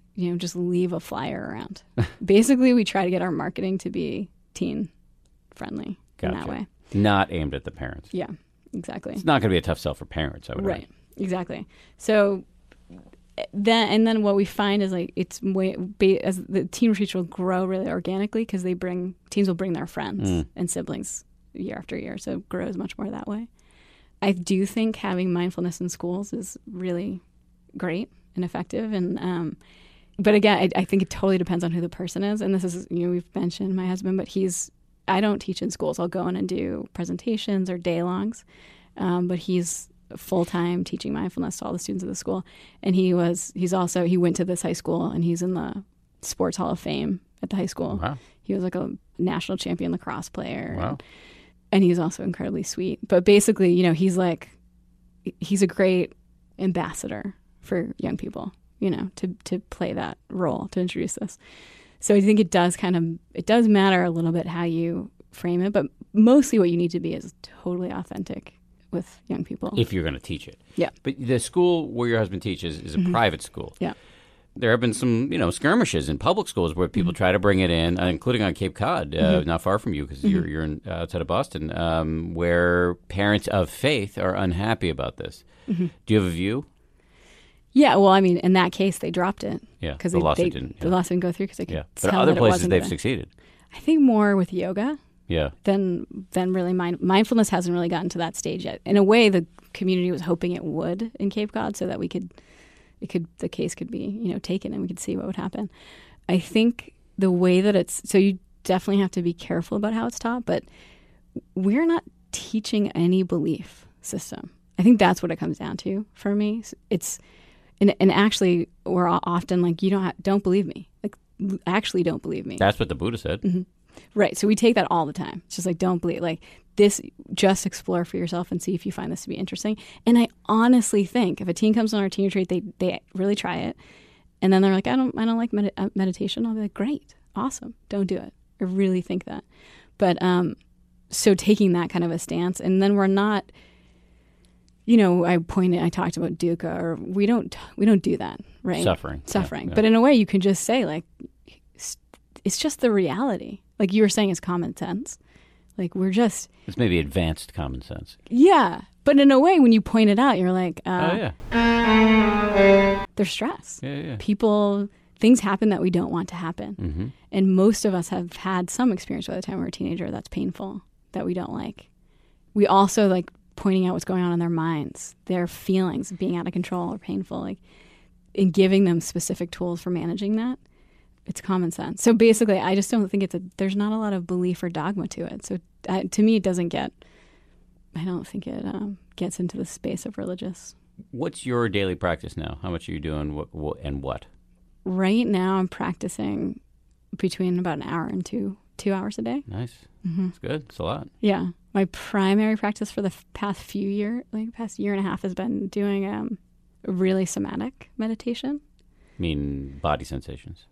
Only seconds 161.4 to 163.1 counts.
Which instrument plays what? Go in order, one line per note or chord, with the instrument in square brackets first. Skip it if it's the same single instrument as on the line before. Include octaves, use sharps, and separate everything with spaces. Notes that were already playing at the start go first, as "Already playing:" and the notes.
[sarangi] A#3
A3
G#3
G3